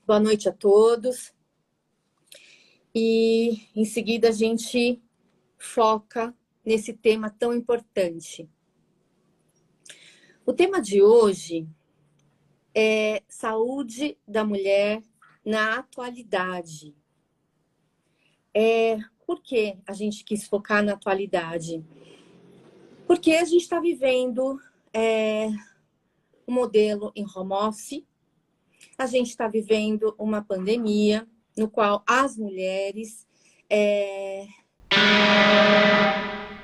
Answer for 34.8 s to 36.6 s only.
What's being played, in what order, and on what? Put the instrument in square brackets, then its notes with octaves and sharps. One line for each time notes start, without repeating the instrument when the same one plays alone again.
[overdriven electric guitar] G3 G#3